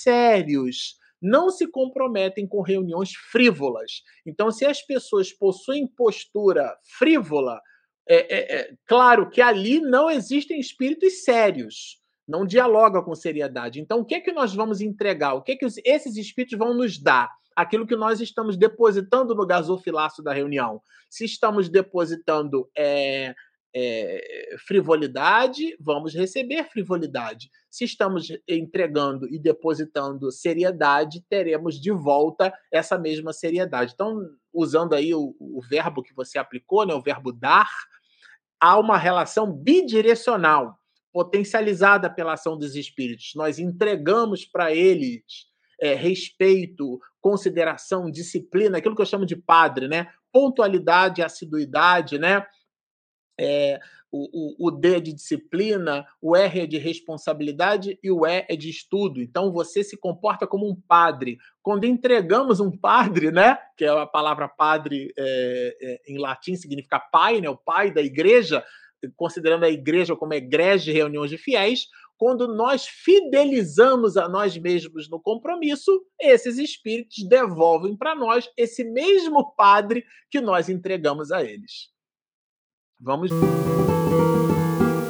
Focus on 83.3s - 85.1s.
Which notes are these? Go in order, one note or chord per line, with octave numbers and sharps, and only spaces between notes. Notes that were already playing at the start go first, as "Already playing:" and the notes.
Already playing: E3
C#3 G4
E3
G4
E3 A4
E3 A4
A#4
A#3
A4
E3
A#3 G4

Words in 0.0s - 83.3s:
sérios não se comprometem com reuniões frívolas. Então, se as pessoas possuem postura frívola, é, é, é claro que ali não existem espíritos sérios não dialoga com seriedade. Então, o que é que nós vamos entregar? O que é que esses espíritos vão nos dar? Aquilo que nós estamos depositando no gasofilaço da reunião. Se estamos depositando é, é, frivolidade, vamos receber frivolidade. Se estamos entregando e depositando seriedade, teremos de volta essa mesma seriedade. Então, usando aí o, o verbo que você aplicou, né, o verbo dar, há uma relação bidirecional potencializada pela ação dos espíritos. Nós entregamos para eles é, respeito, consideração, disciplina, aquilo que eu chamo de padre, né? Pontualidade, assiduidade, né? É, o, o, o, D é de disciplina, o R é de responsabilidade e o E é de estudo. Então você se comporta como um padre. Quando entregamos um padre, né? Que é a palavra padre é, é, em latim significa pai, né? O pai da igreja considerando a igreja como igreja de reuniões de fiéis, quando nós fidelizamos a nós mesmos no compromisso, esses espíritos devolvem para nós esse mesmo padre que nós entregamos a eles. Vamos